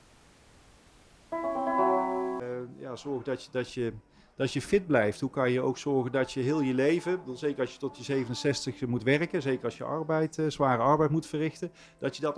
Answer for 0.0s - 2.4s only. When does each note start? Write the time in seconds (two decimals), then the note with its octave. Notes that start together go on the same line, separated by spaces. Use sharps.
1.32 E4
1.44 C#4
1.55 C4
1.67 E4
1.78 F#3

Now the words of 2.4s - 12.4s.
ja, zorg dat je, dat, je, dat je fit blijft. Hoe kan je ook zorgen dat je heel je leven, zeker als je tot je 67 moet werken, zeker als je arbeid, eh, zware arbeid moet verrichten, dat je dat